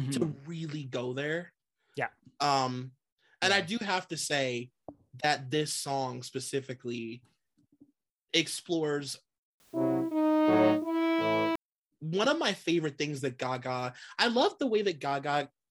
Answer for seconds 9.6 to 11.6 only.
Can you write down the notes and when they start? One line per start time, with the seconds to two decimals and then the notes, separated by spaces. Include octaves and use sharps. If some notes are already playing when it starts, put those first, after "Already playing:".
9.73 C3 F#3 E4
10.10 D#4
10.46 A2 F#3
10.82 E4
11.19 A2 E3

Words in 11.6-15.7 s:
one of my favorite things that gaga i love the way that gaga